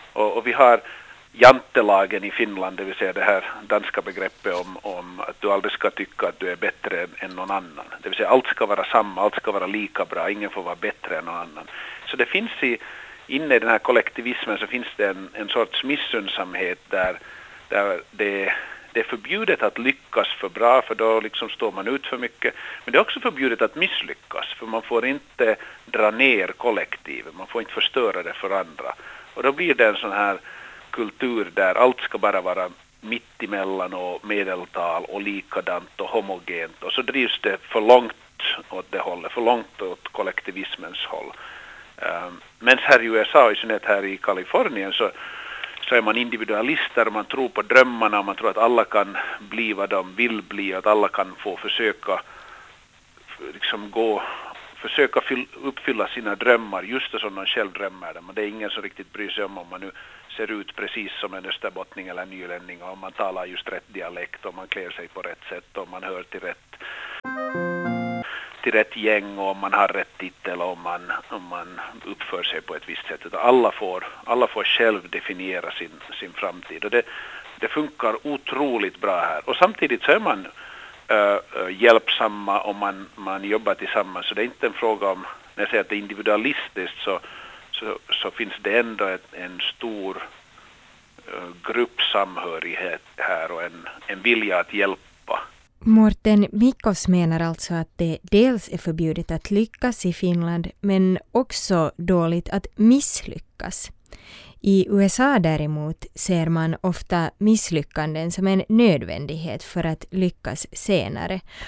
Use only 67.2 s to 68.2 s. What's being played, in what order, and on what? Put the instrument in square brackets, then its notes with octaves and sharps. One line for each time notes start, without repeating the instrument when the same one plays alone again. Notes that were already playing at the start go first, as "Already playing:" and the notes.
[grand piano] C4 [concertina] C5
[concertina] D#5
C5
[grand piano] F3
[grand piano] A#2 [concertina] F5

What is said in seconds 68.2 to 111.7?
till rätt gäng och om man har rätt titel och om man, om man uppför sig på ett visst sätt. Utan alla får, alla får själv definiera sin, sin framtid och det, det funkar otroligt bra här. Och samtidigt så är man äh, hjälpsamma och man, man jobbar tillsammans. Så det är inte en fråga om, när jag säger att det är individualistiskt så, så, så finns det ändå ett, en stor eh, gruppsamhörighet här och en, en vilja att hjälpa. Morten Mikos menar alltså att det dels är förbjudet att lyckas i Finland men också dåligt att misslyckas. I USA däremot ser man ofta misslyckanden som en nödvändighet för att lyckas senare.